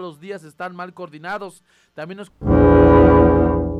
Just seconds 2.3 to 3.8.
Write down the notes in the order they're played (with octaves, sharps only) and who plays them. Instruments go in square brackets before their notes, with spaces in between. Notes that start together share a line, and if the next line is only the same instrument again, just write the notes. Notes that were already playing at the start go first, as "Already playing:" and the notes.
[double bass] A#1 E2